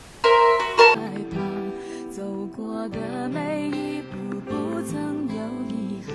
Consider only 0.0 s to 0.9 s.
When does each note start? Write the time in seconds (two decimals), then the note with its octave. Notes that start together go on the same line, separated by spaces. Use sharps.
0.24 A#4 C5 E5
0.60 F#4
0.78 F#4 A#4 A5 A#5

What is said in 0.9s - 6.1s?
怕。走过的每